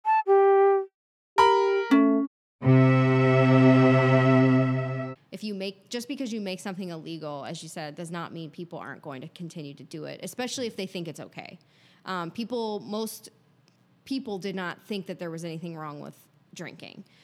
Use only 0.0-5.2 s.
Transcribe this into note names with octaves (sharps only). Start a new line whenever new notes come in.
A5
G4
G4 A#4 B5
A3 C#4
C3 E5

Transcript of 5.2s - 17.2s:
if you make just because you make something illegal, as you said, does not mean people aren't going to continue to do it, especially if they think it's okay. Um, people most people did not think that there was anything wrong with drinking.